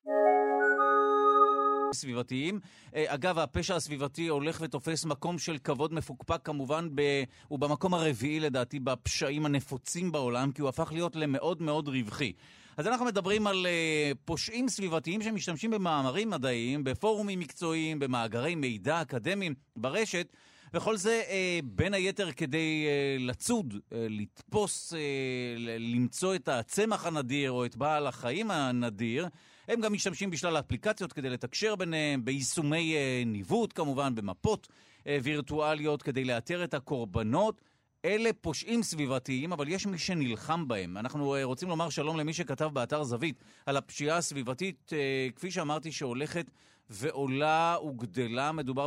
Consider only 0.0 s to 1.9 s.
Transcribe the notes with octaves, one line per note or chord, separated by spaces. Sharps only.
C#4 G#4 C#5 D#5
F#5
F#6
C#4 G#4 C#5 D#6
C#4 G#4 C#5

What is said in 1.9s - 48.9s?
סביבתיים. אה, אגב, הפשע הסביבתי הולך ותופס מקום של כבוד מפוקפק, כמובן, ב... הוא במקום הרביעי לדעתי בפשעים הנפוצים בעולם, כי הוא הפך להיות למאוד מאוד רווחי. אז אנחנו מדברים על uh, פושעים סביבתיים שמשתמשים במאמרים מדעיים, בפורומים מקצועיים, במאגרי מידע אקדמיים, ברשת, וכל זה uh, בין היתר כדי uh, לצוד, uh, לתפוס, uh, למצוא את הצמח הנדיר או את בעל החיים הנדיר. הם גם משתמשים בשלל האפליקציות כדי לתקשר ביניהם, ביישומי uh, ניווט כמובן, במפות uh, וירטואליות כדי לאתר את הקורבנות. אלה פושעים סביבתיים, אבל יש מי שנלחם בהם. אנחנו אה, רוצים לומר שלום למי שכתב באתר זווית על הפשיעה הסביבתית, אה, כפי שאמרתי, שהולכת ועולה וגדלה. מדובר